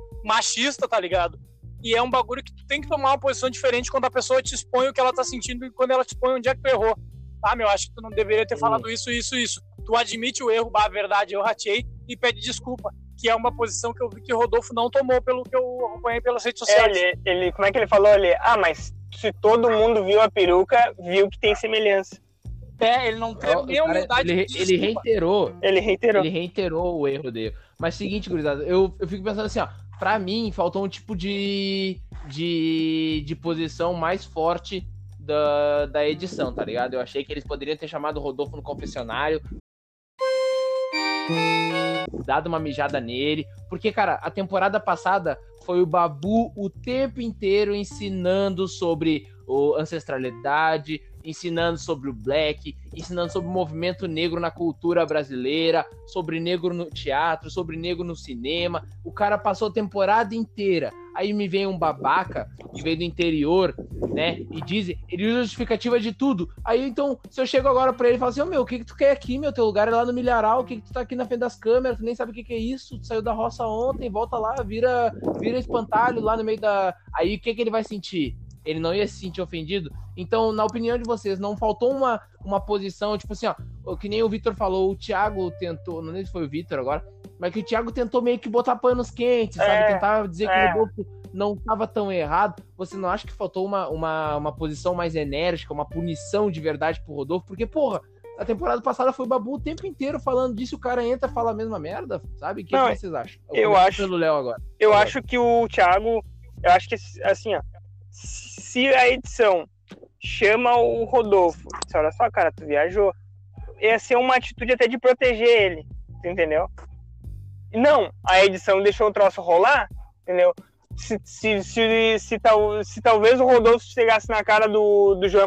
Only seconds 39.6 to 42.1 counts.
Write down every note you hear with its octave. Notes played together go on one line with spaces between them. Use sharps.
C5 C6
D#4 G4 D7
E3 A4 D#6
C#5 F#5